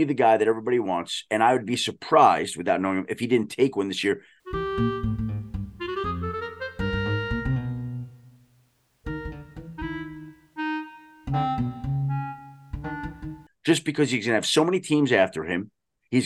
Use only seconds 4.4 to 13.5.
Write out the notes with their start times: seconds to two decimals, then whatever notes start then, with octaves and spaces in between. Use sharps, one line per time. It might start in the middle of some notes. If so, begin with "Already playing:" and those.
4.46 F#4
4.53 E3 G4
4.78 A#2
5.03 A2
5.18 A2
5.29 G#2
5.54 G2
5.80 F4
5.88 F#4
5.96 G4
6.04 F2 G#4
6.23 A4
6.33 A4
6.41 A#4
6.61 C5
6.79 G2 A#4
6.93 G2
7.05 G#2
7.31 A#2
7.45 C3
7.56 B2
9.06 D#3 A#4
9.25 D#3
9.32 D3
9.56 E3
9.78 D#4
9.81 D#3 E4
10.58 D#4
11.27 C#3
11.33 D3 C4
11.58 B2
11.84 C#3
12.09 C#4
12.73 D3
12.84 D#3 D4
13.03 E3
13.22 D#3